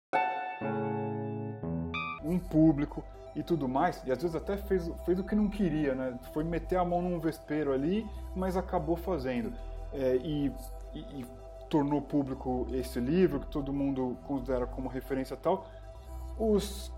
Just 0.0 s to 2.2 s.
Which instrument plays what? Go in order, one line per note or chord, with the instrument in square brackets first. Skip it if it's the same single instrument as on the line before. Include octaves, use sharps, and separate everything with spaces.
[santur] F#5 A5
[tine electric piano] A2 C#3 C#4
E2
D6 D#6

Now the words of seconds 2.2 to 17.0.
um público e tudo mais, e às vezes até fez, fez o que não queria, né? Foi meter a mão num vespeiro ali, mas acabou fazendo. É, e, e, e tornou público esse livro, que todo mundo considera como referência tal, os,